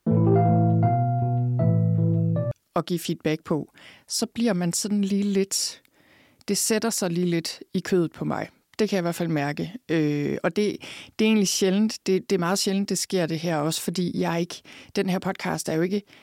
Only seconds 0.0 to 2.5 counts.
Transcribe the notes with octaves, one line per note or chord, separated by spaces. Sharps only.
A2 E3 A3
E4
G4
F5
A2 E3
B2 F5
B2
A2 E3 E5
A2 E3
B2 D5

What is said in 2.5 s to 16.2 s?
at give feedback på, så bliver man sådan lige lidt... Det sætter sig lige lidt i kødet på mig. Det kan jeg i hvert fald mærke. Øh, og det, det er egentlig sjældent. Det, det er meget sjældent, det sker det her også, fordi jeg ikke... Den her podcast er jo ikke